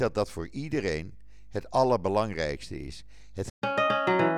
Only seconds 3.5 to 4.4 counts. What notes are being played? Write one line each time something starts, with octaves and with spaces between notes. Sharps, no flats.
C#4
D#5
C#4
F#3
E3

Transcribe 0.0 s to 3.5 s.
dat dat voor iedereen het allerbelangrijkste is. Het